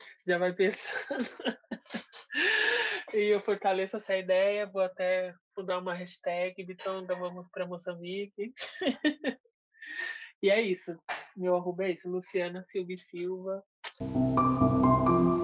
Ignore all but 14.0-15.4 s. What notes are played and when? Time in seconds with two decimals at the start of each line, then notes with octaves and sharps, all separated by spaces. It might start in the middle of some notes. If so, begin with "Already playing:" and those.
Already playing: C2
14.15 C3
14.37 C3 D6
14.61 C2
14.83 C3 C6
15.06 F3 D6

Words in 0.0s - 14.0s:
Já vai pensando. e eu fortaleço essa ideia, vou até fundar uma hashtag Bitonga, vamos para Moçambique. e é isso. Meu arroba é isso, Luciana Silva Silva.